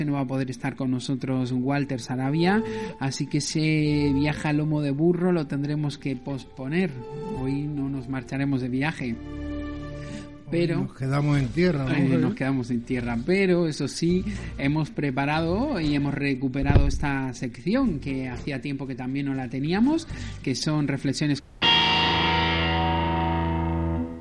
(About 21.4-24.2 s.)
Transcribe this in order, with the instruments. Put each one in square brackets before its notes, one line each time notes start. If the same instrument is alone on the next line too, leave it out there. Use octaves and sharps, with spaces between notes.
[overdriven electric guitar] E2 A#4